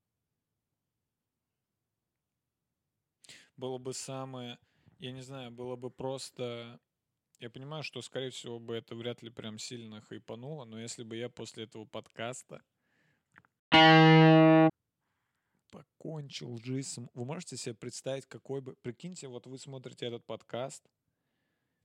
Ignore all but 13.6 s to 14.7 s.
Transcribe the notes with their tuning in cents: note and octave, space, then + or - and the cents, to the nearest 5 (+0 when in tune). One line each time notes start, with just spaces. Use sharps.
D#3 +45